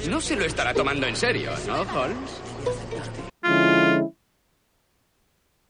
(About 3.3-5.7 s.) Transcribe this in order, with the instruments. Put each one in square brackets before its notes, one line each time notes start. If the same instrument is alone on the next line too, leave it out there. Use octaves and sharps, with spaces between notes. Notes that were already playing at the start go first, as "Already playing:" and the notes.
[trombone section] D3 F3 G#3 C#4 E4 [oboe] F4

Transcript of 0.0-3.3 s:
No se lo estará tomando en serio, ¿no, Holmes?